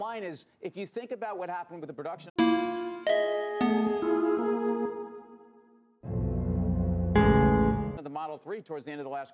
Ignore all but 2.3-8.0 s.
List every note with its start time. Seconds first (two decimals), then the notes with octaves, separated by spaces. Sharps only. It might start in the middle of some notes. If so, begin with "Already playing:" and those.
2.39 A#3 E4 F4
3.07 G#4 D#5 E5
3.61 A3 B3
4.02 E4 F4
4.39 A#3
6.02 B1 F2
7.16 A1 D#2 A2 C#3 G#3